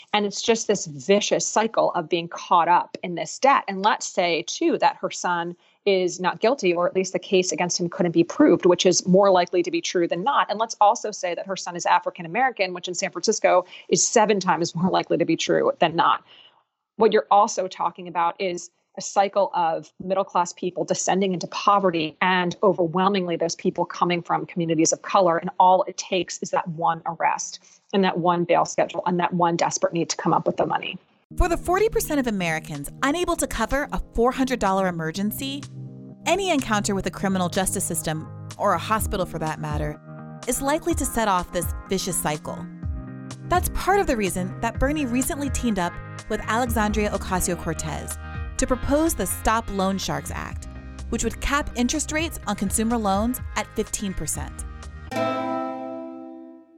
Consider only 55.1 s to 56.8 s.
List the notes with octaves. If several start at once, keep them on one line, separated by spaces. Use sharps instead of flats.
C4 E4